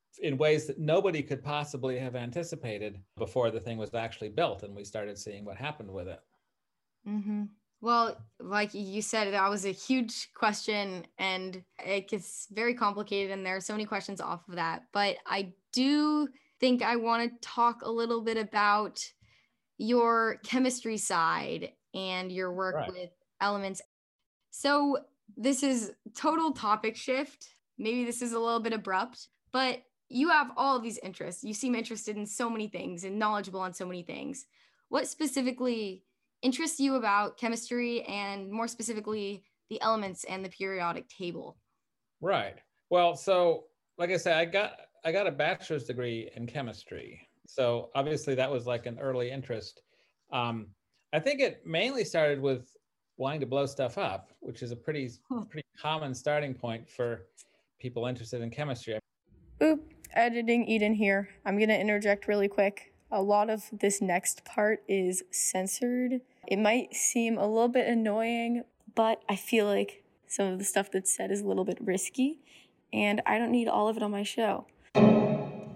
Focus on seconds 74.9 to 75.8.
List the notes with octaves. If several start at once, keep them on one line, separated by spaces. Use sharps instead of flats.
B2 D3 F#3 G#3 A3 C4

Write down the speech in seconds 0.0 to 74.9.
in ways that nobody could possibly have anticipated before the thing was actually built and we started seeing what happened with it. Mm-hmm. Well, like you said, that was a huge question and it gets very complicated, and there are so many questions off of that. But I do think I want to talk a little bit about your chemistry side and your work right. with elements. So, this is total topic shift. Maybe this is a little bit abrupt, but you have all of these interests. You seem interested in so many things and knowledgeable on so many things. What specifically interests you about chemistry and more specifically the elements and the periodic table? Right. Well, so like I said, I got I got a bachelor's degree in chemistry. So obviously that was like an early interest. Um, I think it mainly started with wanting to blow stuff up, which is a pretty pretty common starting point for people interested in chemistry. Oop, editing Eden here. I'm gonna interject really quick. A lot of this next part is censored. It might seem a little bit annoying, but I feel like some of the stuff that's said is a little bit risky, and I don't need all of it on my show.